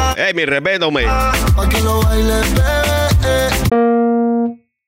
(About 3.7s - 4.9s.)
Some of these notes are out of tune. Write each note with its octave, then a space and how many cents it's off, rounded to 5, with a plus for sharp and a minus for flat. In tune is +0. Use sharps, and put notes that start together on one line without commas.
A#3 +10